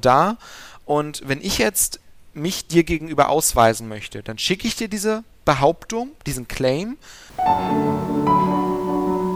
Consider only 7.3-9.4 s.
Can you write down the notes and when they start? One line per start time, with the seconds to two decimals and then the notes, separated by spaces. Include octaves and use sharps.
7.39 F#5
7.46 F#2 A5
7.67 D3 A3
7.87 F#2
8.07 D3 A3
8.27 F#3 B5
8.47 D4 F#4
8.67 F#3
8.87 D4 F#4
9.07 F#3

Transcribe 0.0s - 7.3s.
da. Und wenn ich jetzt mich dir gegenüber ausweisen möchte, dann schicke ich dir diese Behauptung, diesen Claim,